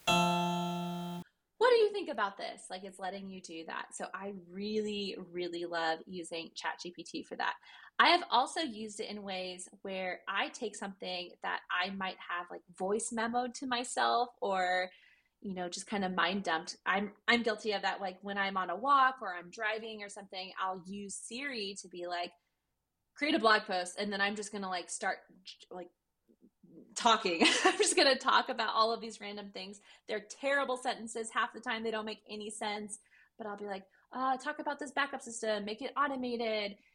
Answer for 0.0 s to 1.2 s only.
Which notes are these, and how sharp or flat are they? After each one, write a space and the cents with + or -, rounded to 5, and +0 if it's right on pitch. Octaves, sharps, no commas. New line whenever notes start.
F3 +0 E5 +25